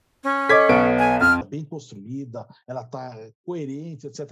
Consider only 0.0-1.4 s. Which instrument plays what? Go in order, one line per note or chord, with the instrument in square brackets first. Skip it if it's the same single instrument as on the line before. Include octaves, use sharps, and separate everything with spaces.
[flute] C#4
[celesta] A4 C#5 D#5 [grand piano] D6 G#6 B6
[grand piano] B1 B3 D7
[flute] G#5
[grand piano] F2 [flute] F6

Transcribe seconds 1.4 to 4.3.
é bem construída, ela está coerente, etc.